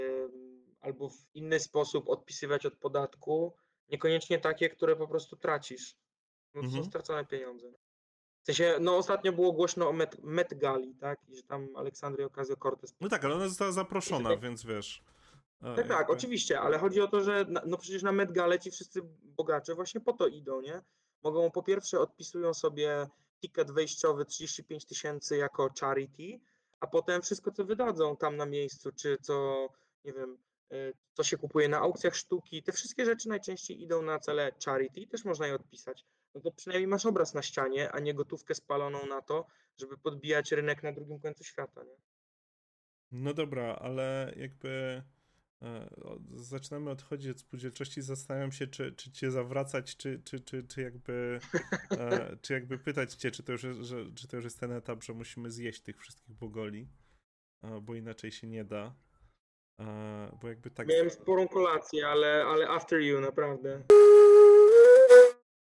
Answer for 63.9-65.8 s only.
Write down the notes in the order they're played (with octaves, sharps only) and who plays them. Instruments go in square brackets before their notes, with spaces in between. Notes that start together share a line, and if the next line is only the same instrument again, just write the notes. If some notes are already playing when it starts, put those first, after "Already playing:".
Already playing: [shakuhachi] G#4
A4
A#4
B4
C5
B4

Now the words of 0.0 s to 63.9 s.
albo w inny sposób odpisywać od podatku, niekoniecznie takie, które po prostu tracisz. No to mhm. są stracone pieniądze. W sensie, no ostatnio było głośno o Met, Met Gali, tak? I że tam Aleksandria Ocasio-Cortez... No tak, ale ona została zaproszona, więc wiesz... Tak, tak, jakby... oczywiście, ale chodzi o to, że no przecież na Met Gale ci wszyscy bogacze właśnie po to idą, nie? Mogą po pierwsze odpisują sobie ticket wejściowy 35 tysięcy jako charity, a potem wszystko, co wydadzą tam na miejscu, czy co, nie wiem, co się kupuje na aukcjach sztuki, te wszystkie rzeczy najczęściej idą na cele charity i też można je odpisać. No to przynajmniej masz obraz na ścianie, a nie gotówkę spaloną na to, żeby podbijać rynek na drugim końcu świata, nie? No dobra, ale jakby E, zaczynamy odchodzić od spółdzielczości, zastanawiam się, czy, czy cię zawracać, czy, czy, czy, czy, jakby, e, czy jakby pytać cię, czy to, już jest, że, czy to już jest ten etap, że musimy zjeść tych wszystkich bogoli, e, bo inaczej się nie da. Bo jakby tak... Miałem sporą kolację, ale, ale after you, naprawdę.